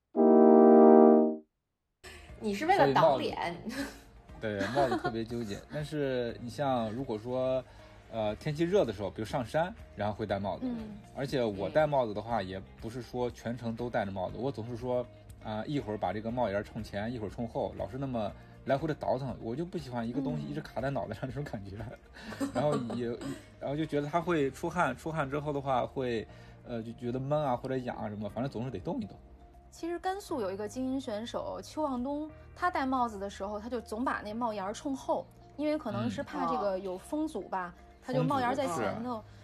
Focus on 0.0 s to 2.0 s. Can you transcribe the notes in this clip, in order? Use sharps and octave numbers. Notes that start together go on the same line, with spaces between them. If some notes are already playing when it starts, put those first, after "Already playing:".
A#3 D#4 E4 G4